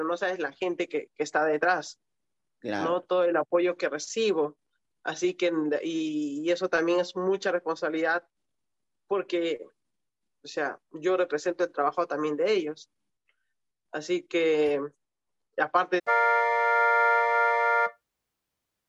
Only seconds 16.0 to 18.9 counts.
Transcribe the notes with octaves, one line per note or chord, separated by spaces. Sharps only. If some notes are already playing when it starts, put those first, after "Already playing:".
A#4 D5 F5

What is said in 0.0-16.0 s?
no sabes la gente que, que está detrás, ¿no? Todo el apoyo que recibo. Así que, y, y eso también es mucha responsabilidad porque, o sea, yo represento el trabajo también de ellos. Así que, aparte